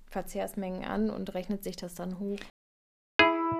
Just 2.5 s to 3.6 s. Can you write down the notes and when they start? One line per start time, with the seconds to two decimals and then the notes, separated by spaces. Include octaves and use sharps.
3.19 E4 G#4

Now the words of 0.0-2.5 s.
Verzehrsmengen an und rechnet sich das dann hoch.